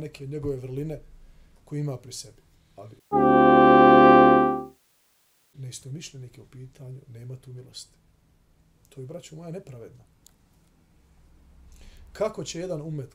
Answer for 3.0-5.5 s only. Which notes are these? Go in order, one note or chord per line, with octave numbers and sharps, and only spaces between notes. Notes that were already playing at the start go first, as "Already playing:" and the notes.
D2 C4 F4 G4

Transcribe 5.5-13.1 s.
neistomišljenik je u pitanju, nema tu milosti. To braćo moja, nepravedno. Kako će jedan umet,